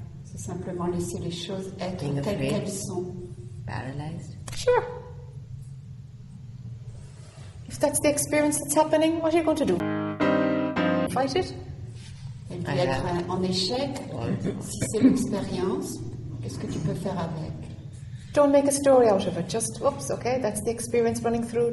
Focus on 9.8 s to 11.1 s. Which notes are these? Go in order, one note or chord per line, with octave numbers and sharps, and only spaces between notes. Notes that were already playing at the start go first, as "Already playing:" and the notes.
Already playing: G#2 D#3 G#3
G2 D#3 G3 C4 D#4
G2 F3 C4 D#4